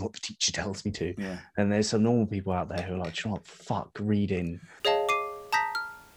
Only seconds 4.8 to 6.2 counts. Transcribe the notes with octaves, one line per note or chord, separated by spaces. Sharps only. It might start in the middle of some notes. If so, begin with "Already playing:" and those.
G#4 C#5 D#5 F5 A5
D6 C7 D#7
A5 A#5 D#6 G6 A#6 B6
F6